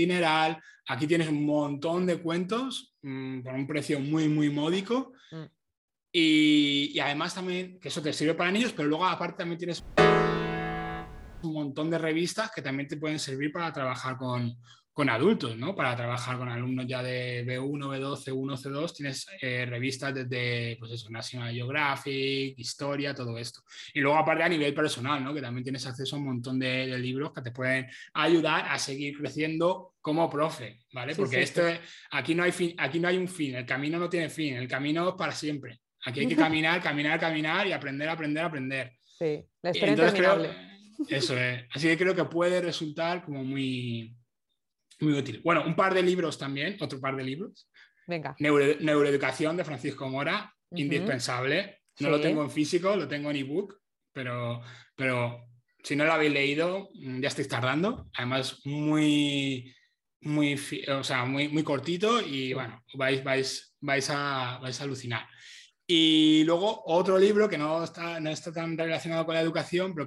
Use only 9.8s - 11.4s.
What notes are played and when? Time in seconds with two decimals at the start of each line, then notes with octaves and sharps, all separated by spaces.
9.98 E3 G#3 A3 F#4 D5 D#5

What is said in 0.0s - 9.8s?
dineral. Aquí tienes un montón de cuentos mm, por un precio muy, muy módico. Mm. Y, y, además también, que eso te sirve para niños, pero luego aparte también tienes